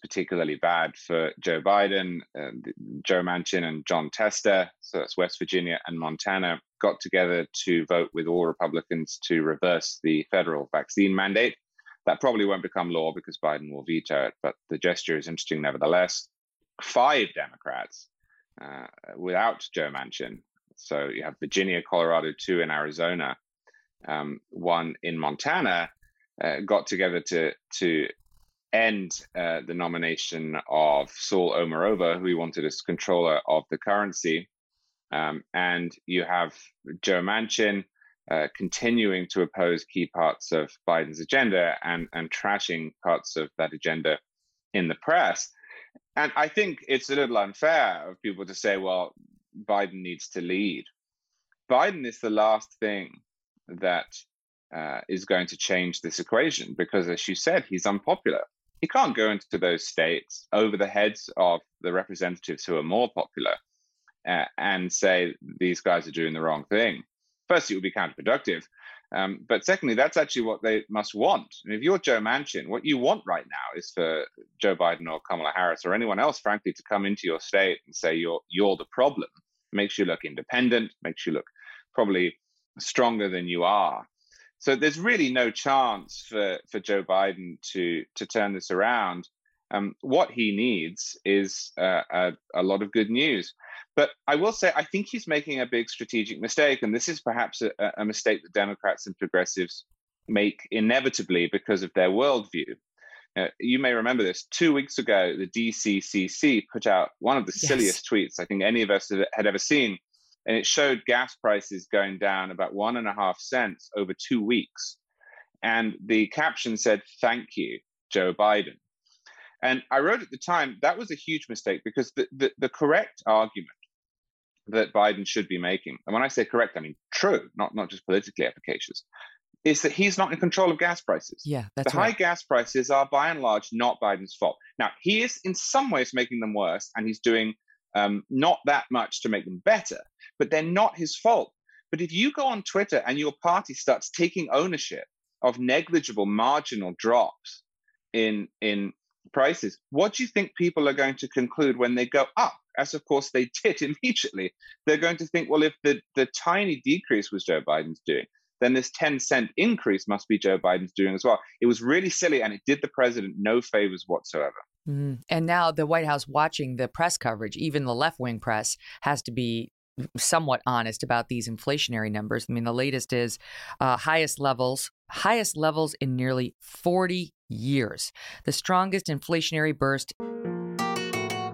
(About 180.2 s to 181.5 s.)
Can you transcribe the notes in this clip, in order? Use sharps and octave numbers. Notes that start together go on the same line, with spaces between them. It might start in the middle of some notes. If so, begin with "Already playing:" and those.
Already playing: G#3 A#3
F3
A#3 G4
F#4
A2 F#4
F#4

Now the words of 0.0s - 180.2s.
particularly bad for Joe Biden. Uh, Joe Manchin and Jon Tester, so that's West Virginia and Montana, got together to vote with all Republicans to reverse the federal vaccine mandate. That probably won't become law because Biden will veto it, but the gesture is interesting nevertheless. Five Democrats uh, without Joe Manchin. So you have Virginia, Colorado, two in Arizona, um, one in Montana, got together to to end uh, the nomination of Saule Omarova, who he wanted as comptroller of the currency. Um, and you have Joe Manchin uh, continuing to oppose key parts of Biden's agenda and, and trashing parts of that agenda in the press. And I think it's a little unfair of people to say, well, Biden needs to lead. Biden is the last thing that uh, is going to change this equation because, as you said, he's unpopular. He can't go into those states over the heads of the representatives who are more popular uh, and say these guys are doing the wrong thing. Firstly, it would be counterproductive. Um, but secondly, that's actually what they must want. And if you're Joe Manchin, what you want right now is for Joe Biden or Kamala Harris or anyone else, frankly, to come into your state and say you're you're the problem. Makes you look independent, makes you look probably stronger than you are. So there's really no chance for, for Joe Biden to to turn this around. Um, what he needs is uh, a, a, lot of good news. But I will say, I think he's making a big strategic mistake, and this is perhaps a, a mistake that Democrats and progressives make inevitably because of their worldview. Uh, you may remember this. Two weeks ago, the DCCC put out one of the yes. silliest tweets I think any of us had ever seen and it showed gas prices going down about one and a half cents over two weeks. And the caption said, Thank you, Joe Biden. And I wrote at the time that was a huge mistake because the, the, the correct argument that Biden should be making, and when I say correct, I mean true, not, not just politically efficacious, is that he's not in control of gas prices. Yeah, that's the right. high gas prices are by and large not Biden's fault. Now, he is in some ways making them worse, and he's doing um, not that much to make them better, but they're not his fault. But if you go on Twitter and your party starts taking ownership of negligible marginal drops in in prices, what do you think people are going to conclude when they go up? As of course they did immediately. They're going to think, well, if the, the tiny decrease was Joe Biden's doing, then this 10 cent increase must be Joe Biden's doing as well. It was really silly and it did the president no favors whatsoever. Mm-hmm. And now the White House watching the press coverage, even the left wing press, has to be somewhat honest about these inflationary numbers. I mean, the latest is uh, highest levels, highest levels in nearly 40 years, the strongest inflationary burst